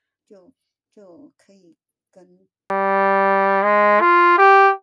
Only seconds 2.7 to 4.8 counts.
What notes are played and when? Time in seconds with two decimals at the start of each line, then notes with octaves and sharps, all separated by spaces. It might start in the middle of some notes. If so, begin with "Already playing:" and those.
Already playing: G3
3.64 G#3
4.01 F4
4.38 G4